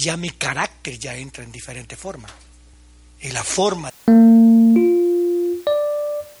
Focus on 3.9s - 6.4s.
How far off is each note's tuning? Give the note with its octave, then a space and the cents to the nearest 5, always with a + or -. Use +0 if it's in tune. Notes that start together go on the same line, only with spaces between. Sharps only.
A#3 -40
F4 +0
D5 +5